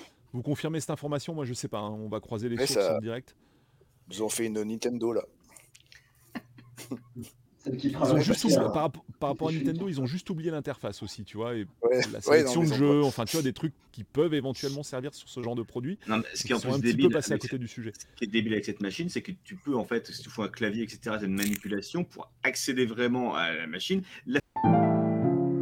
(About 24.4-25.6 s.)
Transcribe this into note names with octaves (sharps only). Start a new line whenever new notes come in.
A5
A2 E3 G3 G5
F5
E5
C#3 F3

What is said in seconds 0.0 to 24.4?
Vous confirmez cette information? Moi, je sais pas. Hein. On va croiser les sources en direct. Ils ont fait une Nintendo là. par, rapport à Nintendo, ils ont juste oublié l'interface aussi, tu vois, et la sélection de jeux, enfin, tu vois, des trucs qui peuvent éventuellement servir sur ce genre de produit. Non, ce qui est en plus débile, petit peu à côté du sujet. Ce qui est débile avec cette machine, c'est que tu peux, en fait, si tu fais un clavier, etc., tu as une manipulation pour accéder vraiment à la machine, la